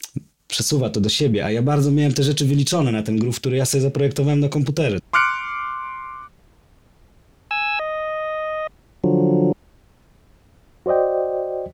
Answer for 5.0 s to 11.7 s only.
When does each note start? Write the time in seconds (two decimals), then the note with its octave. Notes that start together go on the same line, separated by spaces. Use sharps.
5.13 C6 D6 F6 F#6 C#7 D7
7.51 G#5 E6
7.79 D#5
9.04 D3 F3 F#3
10.86 F#4 C5 D5 D#5 G5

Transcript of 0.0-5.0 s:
przesuwa to do siebie, a ja bardzo miałem te rzeczy wyliczone na ten groove, który ja sobie zaprojektowałem na komputerze.